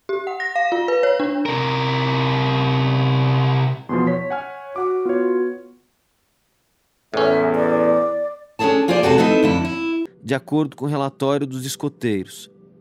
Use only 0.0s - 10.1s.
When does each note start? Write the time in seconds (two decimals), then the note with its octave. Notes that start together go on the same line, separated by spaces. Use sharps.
0.09 G4
0.27 F#5
0.40 A#6
0.56 F5
0.72 F4
0.88 B4
1.03 C#5
1.20 D4
1.46 C3 A#4
3.89 E2 B2 F3 C6
4.07 C#5 B6
4.30 F#5 G#5 F6
4.76 F#4 F#5 D6
5.05 B3 F4 C#5
7.14 E2 A2 C#4 E5
7.55 D5
8.59 C#4 D4 E4 G#4 A4 A5
8.88 A#3 F4 G#4 A4 C5 D5
9.03 E2 G#2 C3 G#3 F#4 A4
9.18 A3 B3 C4 D#4 E4
9.43 F2 D3 E4
9.65 E4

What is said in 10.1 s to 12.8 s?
de acordo com o relatório dos escoteiros.